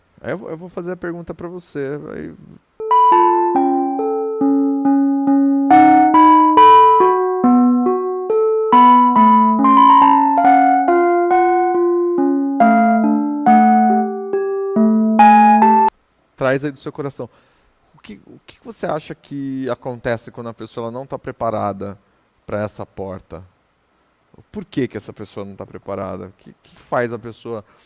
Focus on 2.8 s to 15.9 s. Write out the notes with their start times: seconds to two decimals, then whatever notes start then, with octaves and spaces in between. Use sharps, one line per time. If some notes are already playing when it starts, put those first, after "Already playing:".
Already playing: A4
2.91 B5
3.12 F4 A5
3.55 C#4 G5
3.99 A4
4.41 C#4
4.85 C#4
5.27 C#4
5.71 D#4 F#5
6.14 D#4 B5
6.57 A4 B5
7.00 F#4
7.44 B3
7.86 F#4
8.30 A4
8.73 B3 B5
9.16 A3 B5
9.59 C#4
9.64 C6
9.77 B5
9.90 A#5
10.01 C#4 A5
10.38 F5
10.45 C#4 F#5
10.88 F4 F5
11.31 F4 F#5
11.74 F4
12.18 C#4
12.60 A3 F5
13.04 D4
13.46 A3 F#5
13.90 G4
14.33 G4
14.76 A3
15.19 A3 G#5
15.62 G4 A5